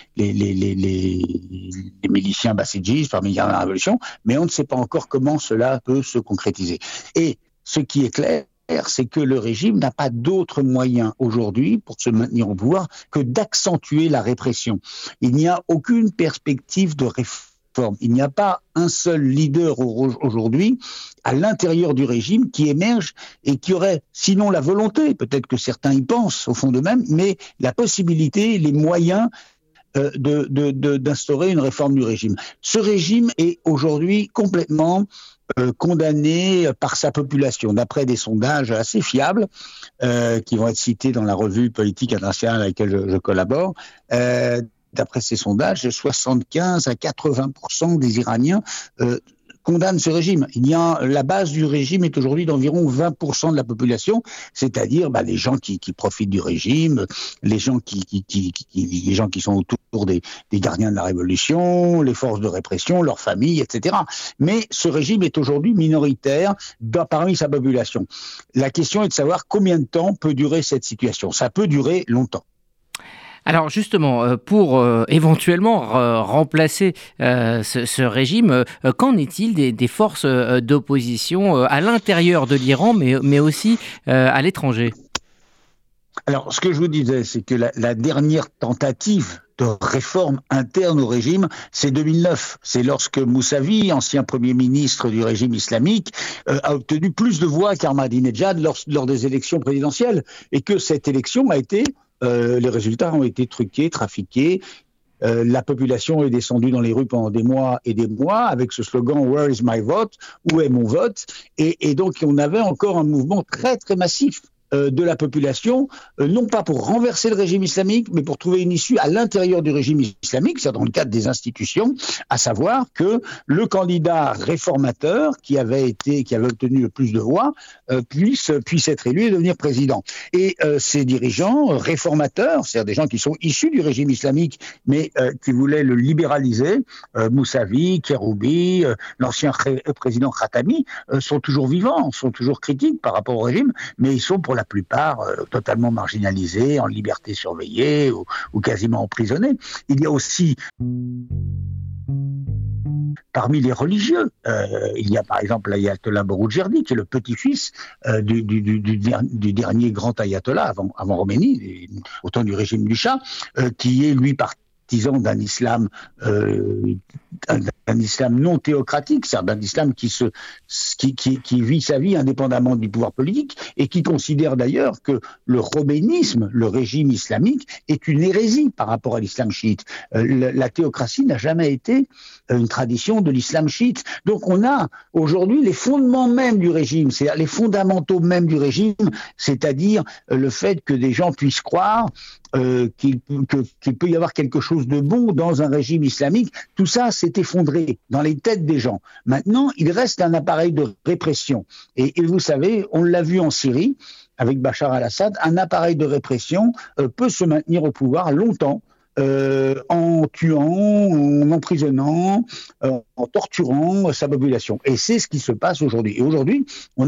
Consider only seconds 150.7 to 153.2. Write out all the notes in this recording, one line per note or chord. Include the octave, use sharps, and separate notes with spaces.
B2
F#1
C#3
G#1
D3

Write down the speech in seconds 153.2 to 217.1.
parmi les religieux, il y a par exemple l'ayatollah Boroujerdi, qui est le petit-fils du, du, dernier grand ayatollah avant, avant Roménie, au temps du régime du Shah, qui est lui parti d'un islam, euh, un, islam non théocratique, c'est un islam qui, vit sa vie indépendamment du pouvoir politique et qui considère d'ailleurs que le robénisme, le régime islamique, est une hérésie par rapport à l'islam chiite. Euh, la, théocratie n'a jamais été une tradition de l'islam chiite. Donc on a aujourd'hui les fondements même du régime, c'est-à-dire les fondamentaux même du régime, c'est-à-dire le fait que des gens puissent croire euh, qu'il peut y avoir quelque chose de bon dans un régime islamique, tout ça s'est effondré dans les têtes des gens. Maintenant, il reste un appareil de répression. Et, vous savez, on l'a vu en Syrie avec Bachar al-Assad, un appareil de répression euh, peut se maintenir au pouvoir longtemps euh, en tuant, en emprisonnant, euh, en torturant sa population. Et c'est ce qui se passe aujourd'hui. Et aujourd'hui, on